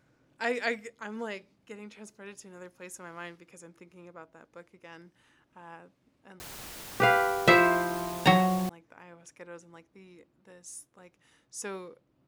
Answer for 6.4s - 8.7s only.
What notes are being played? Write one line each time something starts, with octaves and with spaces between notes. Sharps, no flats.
G4 B4 F5
F3 E4 C5 E5
F#3 A#5